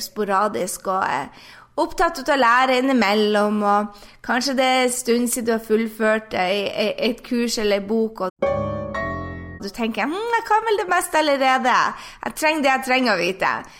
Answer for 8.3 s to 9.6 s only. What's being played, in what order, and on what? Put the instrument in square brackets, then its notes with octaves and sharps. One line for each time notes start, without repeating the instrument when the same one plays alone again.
[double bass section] D2 G#2 [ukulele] C#5 [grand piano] D5 G5
[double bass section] F1 [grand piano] E5 C#6 A#6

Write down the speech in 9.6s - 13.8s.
du tenker hm, 'Jeg kan vel det meste allerede. Jeg trenger det jeg trenger å vite.'